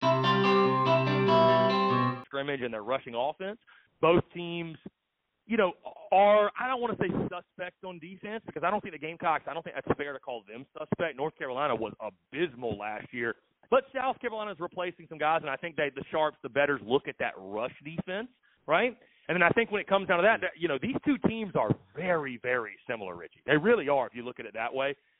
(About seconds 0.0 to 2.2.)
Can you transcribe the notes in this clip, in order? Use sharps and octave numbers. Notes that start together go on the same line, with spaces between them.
C3 E4
G3 F4
C4 G4
C3
C3 E4
G3 D4
B2 E4
G3
C4
B2